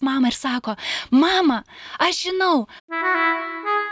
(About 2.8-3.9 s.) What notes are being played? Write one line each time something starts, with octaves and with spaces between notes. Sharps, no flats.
E4
F#4
E4
G#4